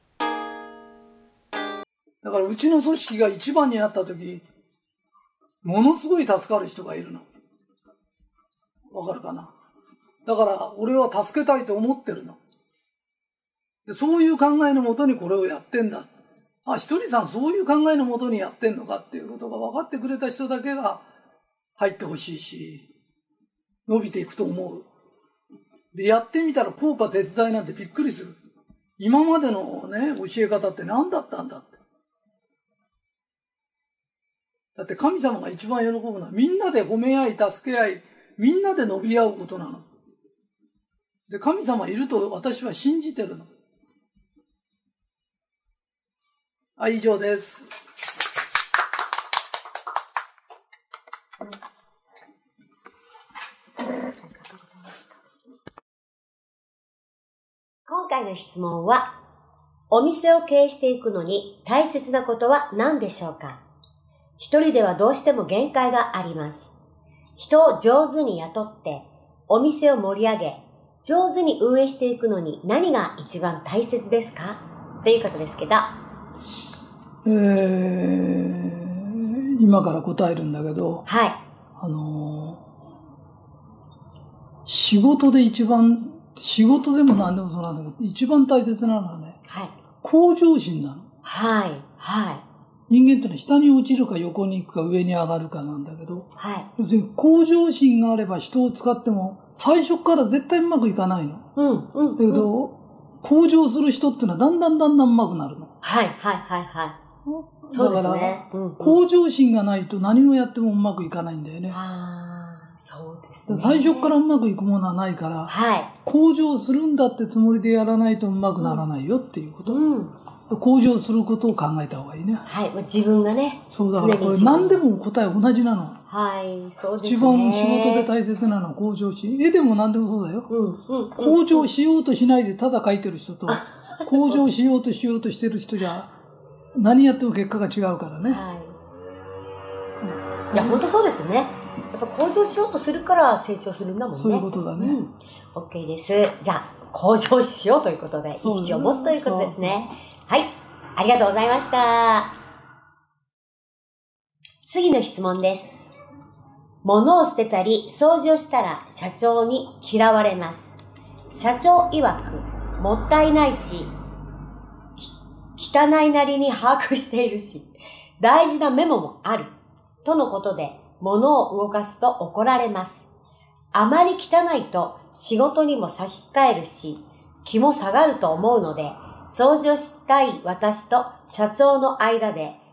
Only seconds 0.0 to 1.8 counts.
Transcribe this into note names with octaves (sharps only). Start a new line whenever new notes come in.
A#3 D#4 G#4
G#3 D4 G4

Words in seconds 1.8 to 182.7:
だからうちの組織が一番になった時、ものすごい助かる人がいるの。わかるかな？だから俺は助けたいと思ってるの。でそういう考えのもとにこれをやってんだ。あ、ひとりさんそういう考えのもとにやってんのかっていうことが分かってくれた人だけが入ってほしいし、伸びていくと思う。で、やってみたら効果絶大なんてびっくりする。今までのね、教え方って何だったんだって。だって神様が一番喜ぶのはみんなで褒め合い、助け合い、みんなで伸び合うことなの。で、神様いると私は信じてるの。はい、以上です。今回の質問は、お店を経営していくのに大切なことは何でしょうか？一人ではどうしても限界があります。人を上手に雇って、お店を盛り上げ、上手に運営していくのに何が一番大切ですか？ということですけど。えー、今から答えるんだけど、はい。あのー、仕事で一番、仕事でも何でもそうなんだけど、一番大切なのはね、はい。向上心なの。はい、はい。人間ってのは下に落ちるか横に行くか上に上がるかなんだけど、はい。要するに向上心があれば人を使っても最初から絶対うまくいかないの。うん、うん。だけど、うん、向上する人ってのはだんだんだんだんうまくなるの。はい、はい、はい、はい。だから、ねうんうん、向上心がないと何をやってもうまくいかないんだよね。ああ、そうですね。最初からうまくいくものはないから、はい。向上するんだってつもりでやらないとうまくならないよっていうこと。うん。向上することを考えた方がいいね。はい。自分がね。そうだからこれ何でも答え同じなの。はい、そうですね。一番仕事で大切なのは向上心。絵でも何でもそうだよ。うん、うん、うん。向上しようとしないでただ描いてる人と、向上しようとしようとしてる人じゃ、何やっても結果が違うからね。はい。いや、本当そうですね。やっぱ向上しようとするから成長するんだもんね。そういうことだねうん。OK です。じゃあ、向上しようということで、意識を持つということですね。はい。ありがとうございました。次の質問です。物を捨てたり掃除をしたら社長に嫌われます。社長曰く、もったいないし、き汚いなりに把握しているし、大事なメモもある。とのことで、物を動かすと怒られます。あまり汚いと仕事にも差し支えるし、気も下がると思うので、掃除をしたい私と社長の間で